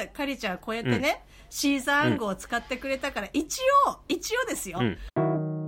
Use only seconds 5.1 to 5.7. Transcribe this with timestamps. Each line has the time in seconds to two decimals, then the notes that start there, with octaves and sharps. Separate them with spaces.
5.16 D#3 F#3 E4 F#4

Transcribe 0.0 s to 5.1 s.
カリちゃんはこうやってね、シーザー暗号を使ってくれたから、一応、一応ですよ、うん。